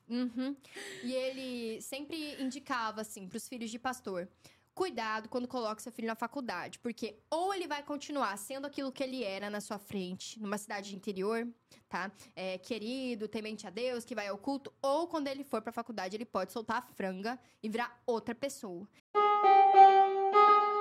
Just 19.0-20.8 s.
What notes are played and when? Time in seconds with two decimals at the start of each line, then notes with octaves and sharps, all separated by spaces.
19.15 G#4
19.44 G4
19.74 G4
20.33 G#4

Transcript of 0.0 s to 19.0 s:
Uhum. E ele sempre indicava, assim, para os filhos de pastor. Cuidado quando coloca seu filho na faculdade, porque ou ele vai continuar sendo aquilo que ele era na sua frente, numa cidade de interior, tá? É, querido, temente a Deus, que vai ao culto, ou quando ele for pra faculdade, ele pode soltar a franga e virar outra pessoa.